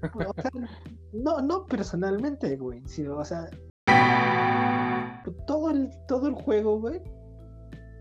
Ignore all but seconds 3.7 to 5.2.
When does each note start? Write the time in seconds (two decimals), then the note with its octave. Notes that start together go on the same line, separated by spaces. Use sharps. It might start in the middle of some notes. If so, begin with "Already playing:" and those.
3.87 A1 B2 G5 B5 B6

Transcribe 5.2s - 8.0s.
todo el, todo el juego, güey.